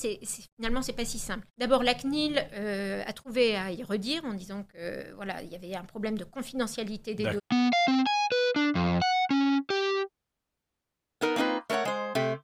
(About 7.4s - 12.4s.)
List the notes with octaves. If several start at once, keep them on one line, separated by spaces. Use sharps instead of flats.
B3
F5
C4
G#5
B4
D4
F2
F#5
C#4
G4
B3 D#4 A#4
A#3 C4 D#4 F4 B4
A3 A#4 B4 C#5 F#5
G#3 C5
C3 A3 G4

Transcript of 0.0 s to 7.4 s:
c'est, c'est- finalement c'est pas si simple. D'abord, la CNIL euh, a trouvé à y redire en disant que voilà, il y avait un problème de confidentialité des données.